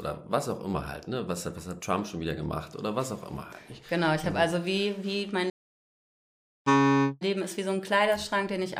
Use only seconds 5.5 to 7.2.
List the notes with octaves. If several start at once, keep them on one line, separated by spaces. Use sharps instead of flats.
C#3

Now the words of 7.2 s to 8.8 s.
Leben ist wie so ein Kleiderschrank, den ich